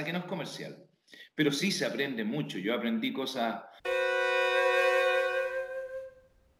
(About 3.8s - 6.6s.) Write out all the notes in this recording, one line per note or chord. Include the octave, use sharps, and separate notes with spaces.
F#4 B4 C5